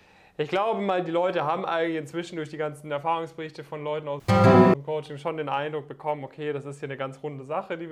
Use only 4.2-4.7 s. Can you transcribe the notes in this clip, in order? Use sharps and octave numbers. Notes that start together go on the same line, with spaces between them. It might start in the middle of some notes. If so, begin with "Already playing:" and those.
F3 G3
C3 E3 F#3
B2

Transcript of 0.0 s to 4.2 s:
ich glaube mal, die Leute haben eigentlich inzwischen durch die ganzen Erfahrungsberichte von Leuten aus